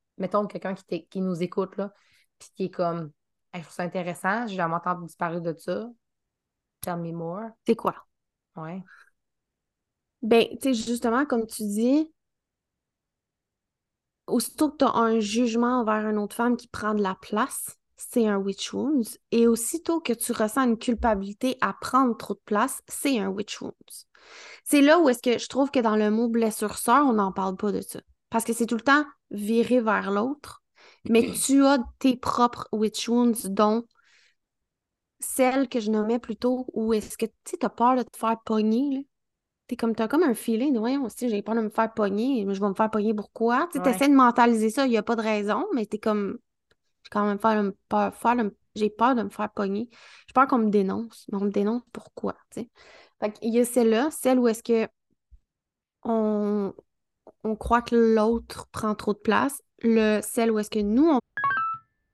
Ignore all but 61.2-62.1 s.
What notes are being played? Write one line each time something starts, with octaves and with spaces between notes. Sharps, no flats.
G#6
C#6
G6
E6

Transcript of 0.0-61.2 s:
mettons quelqu'un qui, qui nous écoute, là, puis qui est comme, je trouve ça intéressant, j'ai jamais entendu parler de ça. Tell me more. C'est quoi? Ouais. Ben, tu sais, justement, comme tu dis, aussitôt que tu as un jugement envers une autre femme qui prend de la place, c'est un witch wounds. Et aussitôt que tu ressens une culpabilité à prendre trop de place, c'est un witch wounds. C'est là où est-ce que je trouve que dans le mot blessure-sœur, on n'en parle pas de ça. Parce que c'est tout le temps viré vers l'autre. Mais tu as tes propres witch wounds, dont celle que je nommais plutôt, où est-ce que tu as peur de te faire pogner. T'es comme, t'as comme un feeling voyons, aussi, j'ai peur de me faire pogner, mais je vais me faire pogner pourquoi? Tu essaies de mentaliser ça, il n'y a pas de raison, mais t'es comme, j'ai quand même peur, j'ai peur de me faire pogner. J'ai peur qu'on me dénonce, mais on me dénonce pourquoi, tu. Fait qu'il y a celle-là, celle où est-ce que on, on croit que l'autre prend trop de place, le, celle où est-ce que nous, on